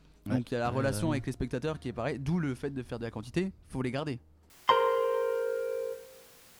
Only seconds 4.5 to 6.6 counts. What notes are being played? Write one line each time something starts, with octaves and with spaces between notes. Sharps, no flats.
G#4 A#4 C5 A#5 C6